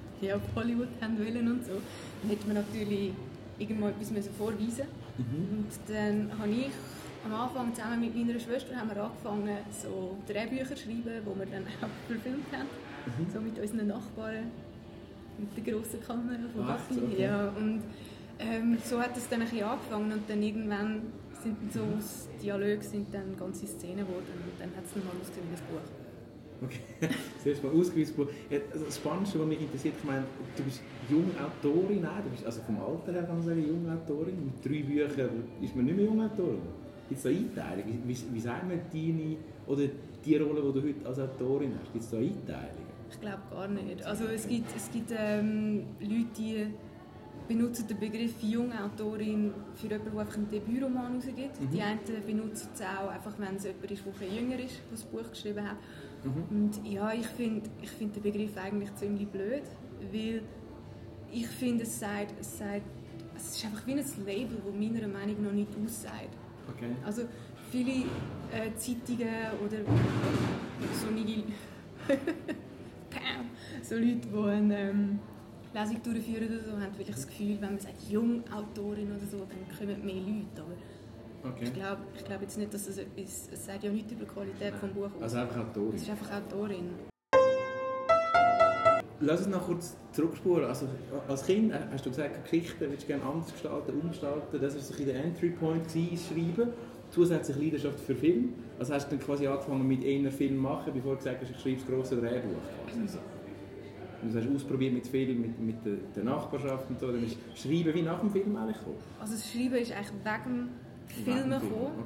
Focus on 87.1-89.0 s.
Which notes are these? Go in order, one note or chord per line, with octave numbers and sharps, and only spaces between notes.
C5
E5
F5
E5
E5